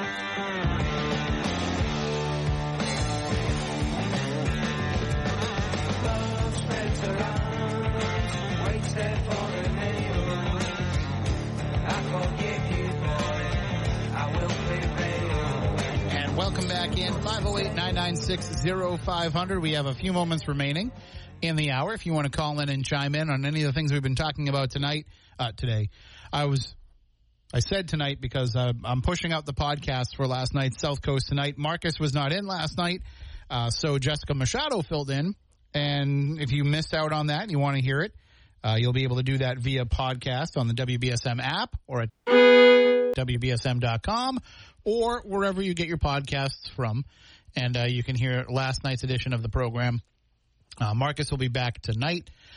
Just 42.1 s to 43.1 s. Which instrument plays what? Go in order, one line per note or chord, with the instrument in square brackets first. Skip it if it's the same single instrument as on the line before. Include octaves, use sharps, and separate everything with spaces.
[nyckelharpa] B3 G#4